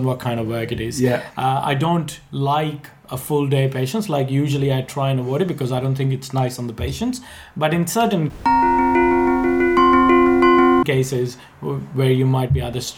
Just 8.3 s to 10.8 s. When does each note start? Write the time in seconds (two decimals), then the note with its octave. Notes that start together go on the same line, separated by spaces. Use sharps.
8.46 C4 A#5
8.62 F4
8.78 C4
8.95 F4
9.11 C4
9.27 C4
9.44 F4
9.60 F4
9.77 C4 C6
9.93 C4
10.10 F4
10.26 C4
10.42 F4 C6
10.59 C4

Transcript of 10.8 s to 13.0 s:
cases where you might be at this